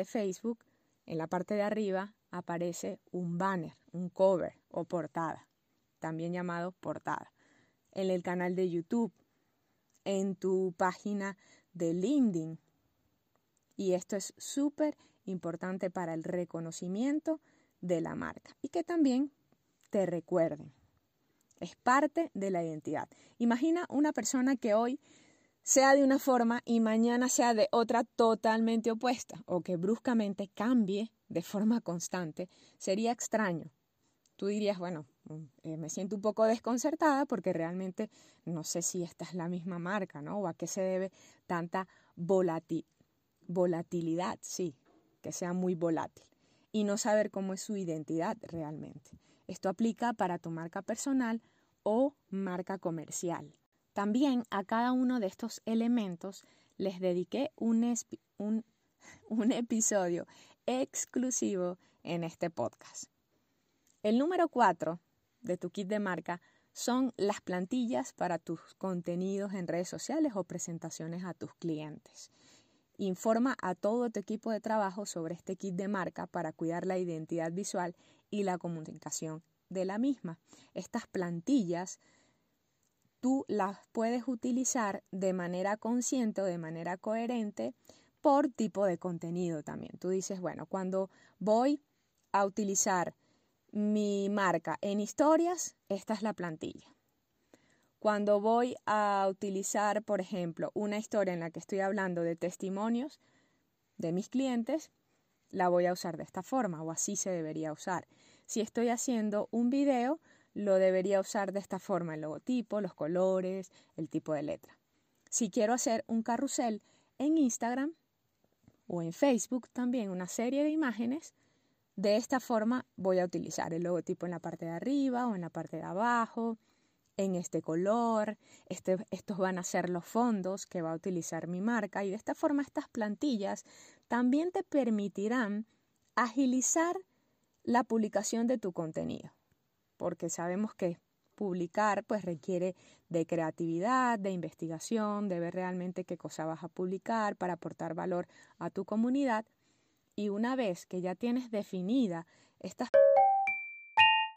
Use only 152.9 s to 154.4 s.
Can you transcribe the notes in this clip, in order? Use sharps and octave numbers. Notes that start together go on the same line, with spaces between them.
C#5 D#5
G5
D7
A5 A#6 D#7 F7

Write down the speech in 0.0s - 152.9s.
Facebook, en la parte de arriba aparece un banner, un cover o portada, también llamado portada. En el canal de YouTube en tu página de LinkedIn. Y esto es súper importante para el reconocimiento de la marca y que también te recuerden. Es parte de la identidad. Imagina una persona que hoy sea de una forma y mañana sea de otra totalmente opuesta o que bruscamente cambie de forma constante. Sería extraño. Tú dirías, bueno, eh, me siento un poco desconcertada porque realmente no sé si esta es la misma marca, ¿no? O a qué se debe tanta volatilidad, sí, que sea muy volátil. Y no saber cómo es su identidad realmente. Esto aplica para tu marca personal o marca comercial. También a cada uno de estos elementos les dediqué un episodio exclusivo en este podcast. El número cuatro de tu kit de marca son las plantillas para tus contenidos en redes sociales o presentaciones a tus clientes. Informa a todo tu equipo de trabajo sobre este kit de marca para cuidar la identidad visual y la comunicación de la misma. Estas plantillas tú las puedes utilizar de manera consciente o de manera coherente por tipo de contenido también. Tú dices, bueno, cuando voy a utilizar mi marca en historias, esta es la plantilla. Cuando voy a utilizar, por ejemplo, una historia en la que estoy hablando de testimonios de mis clientes, la voy a usar de esta forma o así se debería usar. Si estoy haciendo un video, lo debería usar de esta forma, el logotipo, los colores, el tipo de letra. Si quiero hacer un carrusel en Instagram o en Facebook también, una serie de imágenes, de esta forma voy a utilizar el logotipo en la parte de arriba o en la parte de abajo, en este color, este, estos van a ser los fondos que va a utilizar mi marca y de esta forma estas plantillas también te permitirán agilizar la publicación de tu contenido, porque sabemos que publicar pues requiere de creatividad, de investigación, de ver realmente qué cosa vas a publicar para aportar valor a tu comunidad y una vez que ya tienes definida estas